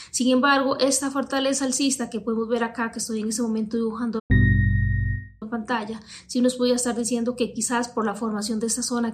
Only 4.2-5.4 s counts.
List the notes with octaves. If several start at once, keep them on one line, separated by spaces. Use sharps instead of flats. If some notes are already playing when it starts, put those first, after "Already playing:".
A1 G2 B2 A#6